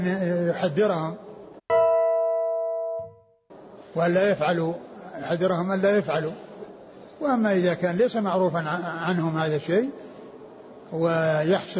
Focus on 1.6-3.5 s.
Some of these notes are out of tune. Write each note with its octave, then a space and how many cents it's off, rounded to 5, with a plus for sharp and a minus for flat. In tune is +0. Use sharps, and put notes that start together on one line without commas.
A#4 +0 E5 +0 B5 +0